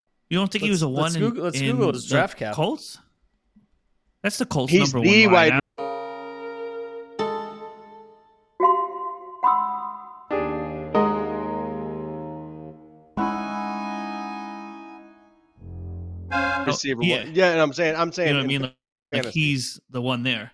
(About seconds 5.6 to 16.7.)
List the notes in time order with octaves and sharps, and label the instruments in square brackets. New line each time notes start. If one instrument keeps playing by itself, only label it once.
[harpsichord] C#3 [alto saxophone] A#4
[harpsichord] G#3 [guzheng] A4
[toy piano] F#4 G4 F5 C6
F#5 B5 C6 D#6 E6
[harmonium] D#2 [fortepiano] D4 G4 G#4
[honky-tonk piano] G#3 [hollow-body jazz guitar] A#4 [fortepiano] D#5 F#5
[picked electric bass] G#3 B3 C#4 [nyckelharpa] D#4 G#5 [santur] E4 F#5 C#6
[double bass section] F1
[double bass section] C#4 [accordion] C5 F5 G#5